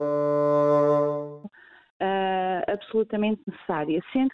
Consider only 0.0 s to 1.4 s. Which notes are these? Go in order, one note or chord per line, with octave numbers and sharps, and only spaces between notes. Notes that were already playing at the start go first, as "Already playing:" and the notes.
D3